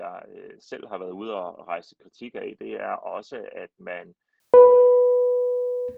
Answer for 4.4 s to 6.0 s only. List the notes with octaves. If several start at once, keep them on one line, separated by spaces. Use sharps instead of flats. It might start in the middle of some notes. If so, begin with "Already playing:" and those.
B4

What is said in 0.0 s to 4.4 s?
jeg øh, selv har været ude og rejse kritik af, det er også, at man,